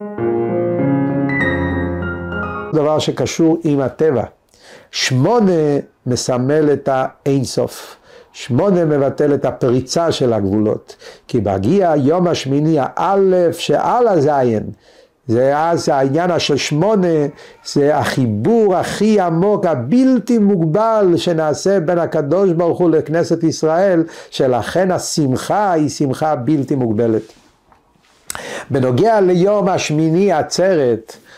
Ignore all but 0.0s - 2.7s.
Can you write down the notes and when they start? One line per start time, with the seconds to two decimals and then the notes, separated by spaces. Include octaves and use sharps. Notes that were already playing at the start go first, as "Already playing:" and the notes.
Already playing: G#3
0.18 A#2
0.49 F3
0.79 C#3
1.10 C#3
1.29 B6
1.40 F2 A#6
1.70 F2
2.01 F2 F6
2.32 G#3 F6
2.43 D#6
2.55 C#6